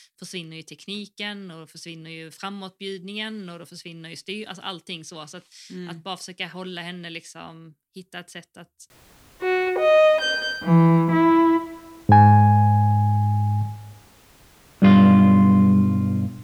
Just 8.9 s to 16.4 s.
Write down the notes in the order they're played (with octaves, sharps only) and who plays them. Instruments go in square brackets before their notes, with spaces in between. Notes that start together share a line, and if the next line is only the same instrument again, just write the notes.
[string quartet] F#4
D#5
G6
E3
E4
[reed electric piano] G#2 G#5
[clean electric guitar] B1 G2 F4 [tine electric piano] G3